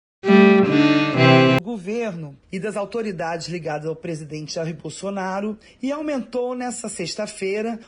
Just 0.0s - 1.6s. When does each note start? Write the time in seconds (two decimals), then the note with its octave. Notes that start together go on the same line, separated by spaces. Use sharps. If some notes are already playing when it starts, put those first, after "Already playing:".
0.25 G3 A3
0.67 D3 D4 D#4
1.17 C3 E3 C4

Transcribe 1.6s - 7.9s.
governo e das autoridades ligadas ao presidente Jair Bolsonaro e aumentou nesta sexta-feira